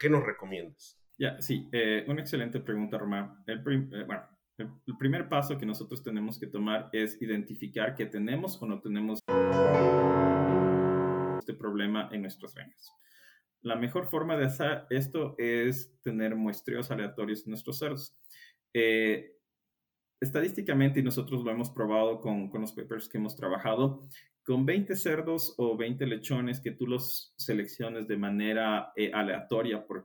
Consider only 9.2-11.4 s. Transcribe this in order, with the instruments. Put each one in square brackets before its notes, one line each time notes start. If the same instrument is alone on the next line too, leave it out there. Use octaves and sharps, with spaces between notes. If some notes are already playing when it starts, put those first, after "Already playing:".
[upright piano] F#2 B4
F#1
B4
D3
A4
F#3
F#2
F#1
D3
F#3